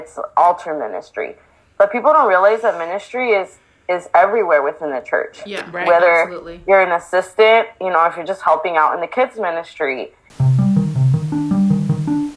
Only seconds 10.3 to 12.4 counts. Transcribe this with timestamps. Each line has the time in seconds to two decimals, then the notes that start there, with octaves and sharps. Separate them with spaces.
10.40 C3
10.59 G3
10.76 D#3
10.96 C3
11.14 D#3
11.32 D4
11.51 G3
11.70 D#3
11.89 D#3
12.07 D4